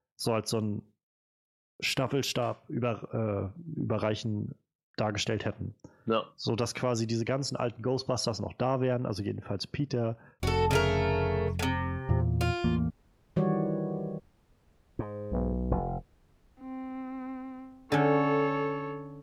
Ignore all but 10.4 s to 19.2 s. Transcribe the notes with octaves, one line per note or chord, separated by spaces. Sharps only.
F1 F#4 A4
C#3 A3 A#4
A2 C3
E2 A#2
F4
A1 E2 A#3
D#3 E3 G3 F#4 C#5 D5
G#2
B1
F1
C4
D3 C#4 A4 C#5